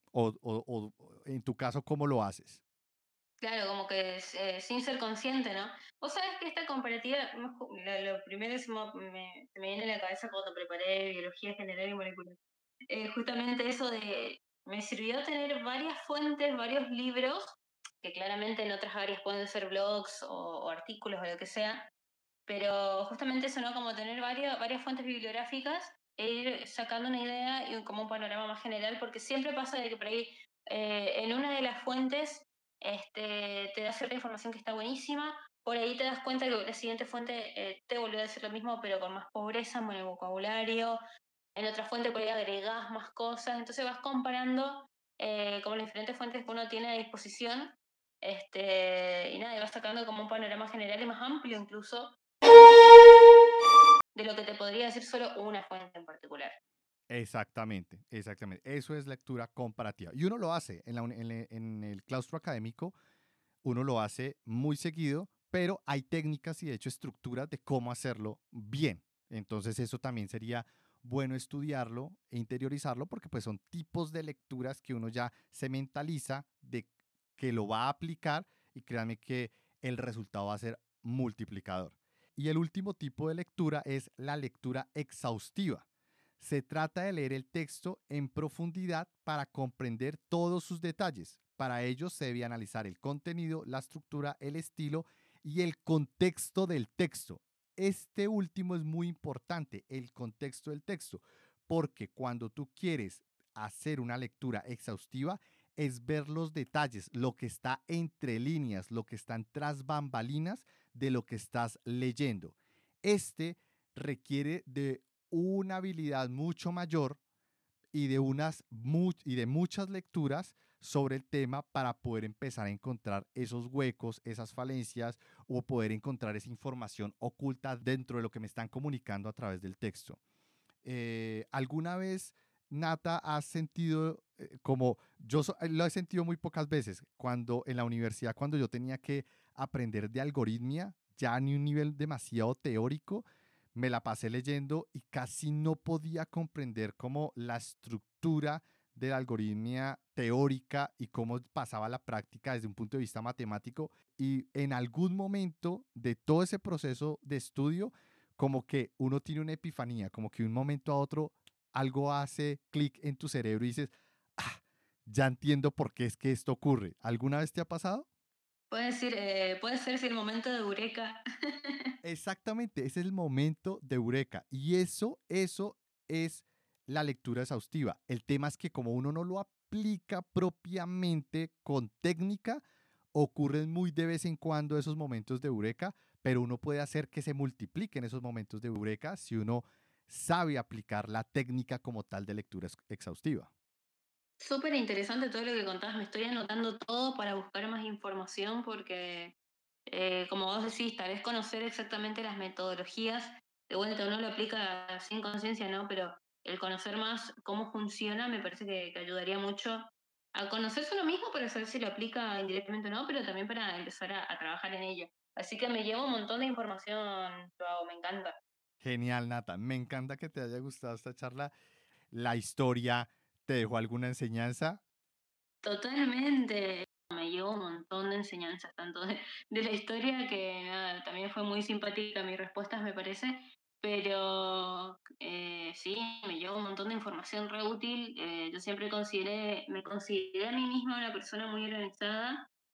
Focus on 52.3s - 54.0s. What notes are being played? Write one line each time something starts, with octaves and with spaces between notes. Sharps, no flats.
A#4
D6